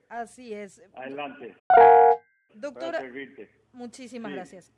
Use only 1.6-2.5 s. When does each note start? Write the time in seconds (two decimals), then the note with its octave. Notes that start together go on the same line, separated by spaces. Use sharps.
1.70 F#5
1.74 F5
1.77 A#4
1.81 G#5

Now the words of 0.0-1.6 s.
Así es. Adelante.